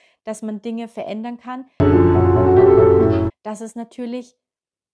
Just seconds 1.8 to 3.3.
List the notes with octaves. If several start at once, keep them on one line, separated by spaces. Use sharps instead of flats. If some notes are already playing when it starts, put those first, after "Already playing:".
Already playing: F#2 D3 G#4 A4
F3
F#2 F#4
F4
F#2 F4
F#4
F#2 G4
A4
F#2 A4
A2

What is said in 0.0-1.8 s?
dass man Dinge verändern kann.